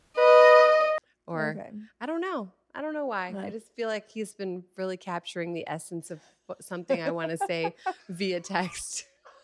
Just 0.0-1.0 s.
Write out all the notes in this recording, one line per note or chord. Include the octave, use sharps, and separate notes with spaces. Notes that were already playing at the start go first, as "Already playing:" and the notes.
B4 D#5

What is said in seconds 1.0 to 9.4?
or Okay. I don't know. I don't know why. I just feel like he's been really capturing the essence of something I want to say via text.